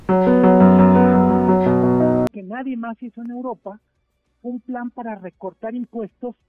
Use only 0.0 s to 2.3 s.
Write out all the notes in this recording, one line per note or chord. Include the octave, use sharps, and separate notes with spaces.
F#3
B3
F#3
F#2
F#2
B3
F#2
F#2
F#3
B2
B2
D#4